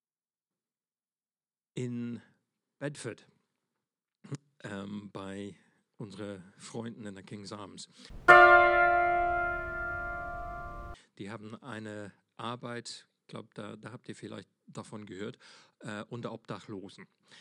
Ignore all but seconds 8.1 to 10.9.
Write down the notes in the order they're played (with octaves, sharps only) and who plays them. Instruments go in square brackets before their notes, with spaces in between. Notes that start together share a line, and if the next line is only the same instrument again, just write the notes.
[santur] F4 D5 E5 F5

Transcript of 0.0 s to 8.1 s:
In Bedford ähm, bei unsere Freunden in der King's Arms.